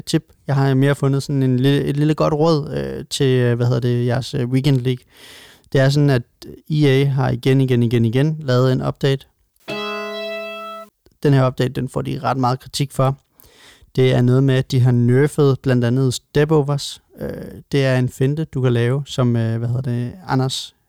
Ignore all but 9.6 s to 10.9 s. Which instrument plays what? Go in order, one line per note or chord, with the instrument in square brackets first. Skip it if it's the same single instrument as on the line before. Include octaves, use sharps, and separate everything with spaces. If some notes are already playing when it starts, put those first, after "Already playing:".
[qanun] G#3 [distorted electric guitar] E5